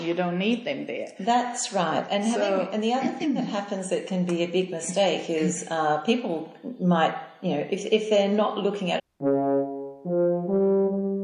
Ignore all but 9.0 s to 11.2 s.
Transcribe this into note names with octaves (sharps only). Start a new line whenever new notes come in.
C#3
F3
G3
G3